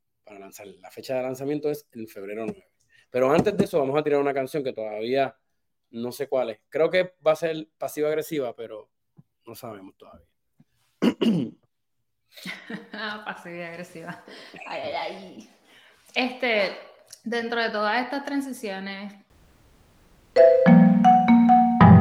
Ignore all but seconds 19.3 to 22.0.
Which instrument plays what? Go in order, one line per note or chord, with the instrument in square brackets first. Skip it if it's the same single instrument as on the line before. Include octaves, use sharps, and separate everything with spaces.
[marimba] B4 C5 E5
F3 G3 A#3
F#5
A#3
F#5
G2 B2 E3 F3 G3 G#3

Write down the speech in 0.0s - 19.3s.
para lanzar. La fecha de lanzamiento es en febrero 9. Pero antes de eso vamos a tirar una canción que todavía no sé cuál es. Creo que va a ser pasiva-agresiva, pero no sabemos todavía. pasiva-agresiva. Ay, ay, ay. Este, dentro de todas estas transiciones,